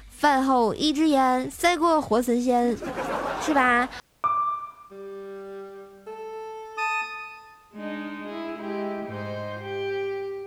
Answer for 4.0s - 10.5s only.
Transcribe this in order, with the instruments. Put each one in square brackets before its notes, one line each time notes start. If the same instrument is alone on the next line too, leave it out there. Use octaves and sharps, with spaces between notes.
[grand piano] D6
[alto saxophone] G3
A4
[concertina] A5 D#6
[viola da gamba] G#3 D4 D#4
E4 G#4
G#3 E4 G4
G#2 D#4 C5
G4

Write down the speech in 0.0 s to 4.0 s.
饭后一支烟，赛过活神仙。是吧？